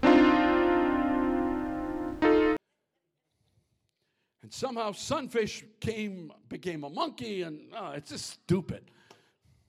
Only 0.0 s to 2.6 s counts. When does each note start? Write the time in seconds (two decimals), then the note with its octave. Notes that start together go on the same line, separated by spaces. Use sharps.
0.03 C4 D4 D#4 F4
2.22 D#4 F4 A4